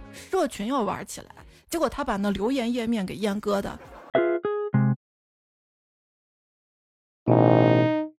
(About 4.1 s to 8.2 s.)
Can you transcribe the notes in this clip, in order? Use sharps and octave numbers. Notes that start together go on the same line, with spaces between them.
F4 G4 G#4 B4 E5
G#4
C3 G#3
A1 B2 D#4